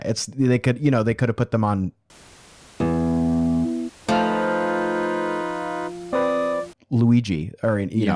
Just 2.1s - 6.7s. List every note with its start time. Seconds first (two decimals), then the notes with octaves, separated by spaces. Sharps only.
2.80 E2
4.08 F3 A3 D#4 F4 B4 C5 F6
6.13 C4 B4 D5 D#6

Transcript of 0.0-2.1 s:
It's they could, you know, they could have put them on